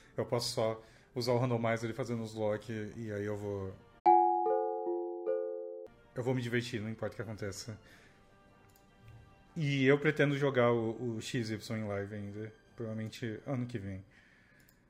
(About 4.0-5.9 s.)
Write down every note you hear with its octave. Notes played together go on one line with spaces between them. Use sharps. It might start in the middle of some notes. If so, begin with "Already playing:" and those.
F4 F#5 G#5
A4 C5
F4
A4 C5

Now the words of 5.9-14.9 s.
eu vou me divertir, não importa o que aconteça. E eu pretendo jogar o, o XY em live ainda, provavelmente ano que vem.